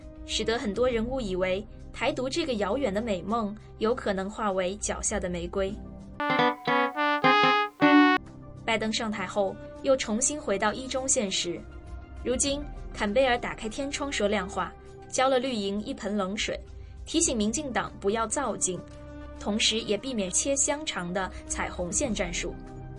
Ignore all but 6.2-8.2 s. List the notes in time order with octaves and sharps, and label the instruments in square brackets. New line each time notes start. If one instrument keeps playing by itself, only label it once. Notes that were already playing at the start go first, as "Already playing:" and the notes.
Already playing: [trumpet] D4
[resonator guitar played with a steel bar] C4
B3
[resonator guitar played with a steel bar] B3 [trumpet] C#4
[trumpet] D4
[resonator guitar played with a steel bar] C4 [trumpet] G#4
[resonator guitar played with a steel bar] C4
[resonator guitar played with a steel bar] D4 [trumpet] F#4